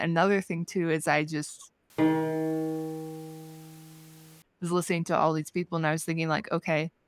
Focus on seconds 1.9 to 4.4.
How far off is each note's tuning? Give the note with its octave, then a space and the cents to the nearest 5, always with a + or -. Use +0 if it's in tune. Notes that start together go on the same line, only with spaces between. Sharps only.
D#3 +35